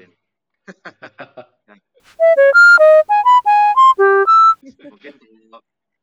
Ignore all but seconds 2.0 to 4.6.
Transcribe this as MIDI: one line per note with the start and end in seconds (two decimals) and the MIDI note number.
2.20 2.33 76
2.37 2.53 73
2.54 2.79 89
2.79 3.00 75
3.09 3.23 80
3.25 3.38 83
3.46 3.74 80
3.76 3.91 84
3.98 4.25 67
4.27 4.50 88